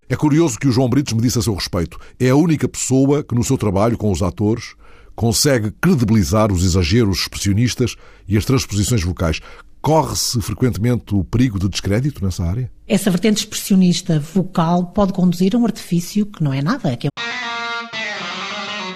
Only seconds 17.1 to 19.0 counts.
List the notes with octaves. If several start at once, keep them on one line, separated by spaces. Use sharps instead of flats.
A#3
B3
A#3
A3
G#3
G3
F#3
F3
F#3
G3
G#3
G3
G#3
F#3